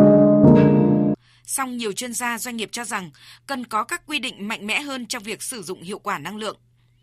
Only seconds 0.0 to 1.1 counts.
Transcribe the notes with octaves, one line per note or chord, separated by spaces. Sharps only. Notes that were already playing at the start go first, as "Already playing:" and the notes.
Already playing: D3 F#3 G#3 D4
D3 F3 A#3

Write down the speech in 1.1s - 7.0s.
song nhiều chuyên gia doanh nghiệp cho rằng cần có các quy định mạnh mẽ hơn trong việc sử dụng hiệu quả năng lượng.